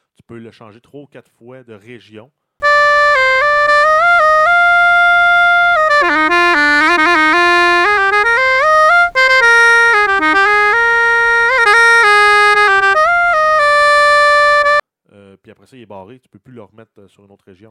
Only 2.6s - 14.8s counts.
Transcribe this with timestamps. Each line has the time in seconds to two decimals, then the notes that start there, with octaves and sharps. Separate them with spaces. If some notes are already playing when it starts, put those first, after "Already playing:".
2.63 D5
3.15 C5
3.42 D5
3.68 D5
3.86 D#5
4.02 F5
4.20 D#5
4.46 F5
5.76 D#5
5.89 D5
6.02 F4
6.10 D4
6.16 D#4
6.29 F4
6.55 D4
6.81 D#4
6.90 F4
6.98 D#4
7.06 F4
7.15 D#4
7.33 F4
7.86 G#4
7.98 G4
8.12 G#4
8.24 A#4
8.38 C5
8.63 D#5
8.90 F5
9.16 C5
9.29 C5
9.41 A#4
9.94 G#4
10.07 G4
10.21 D#4
10.34 G4
10.46 G#4
10.73 A#4
11.51 C5
11.58 A#4
11.66 G#4
11.73 A#4
12.03 G#4
12.55 G#4
12.68 G4
12.81 G4
12.95 D#5
13.07 F5
13.33 D#5
13.59 D5
14.64 D5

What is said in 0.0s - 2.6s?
Tu peux le changer trois ou quatre fois de région